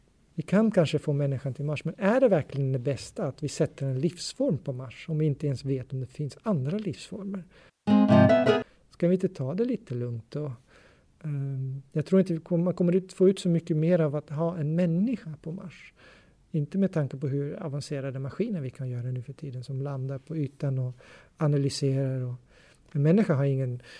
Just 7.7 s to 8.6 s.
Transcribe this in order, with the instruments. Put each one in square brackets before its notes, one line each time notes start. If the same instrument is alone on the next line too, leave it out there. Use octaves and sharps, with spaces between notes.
[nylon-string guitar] G#3 C4
G#2 C3 F3
B3 E5
B3 G#4 A#4 B4 E5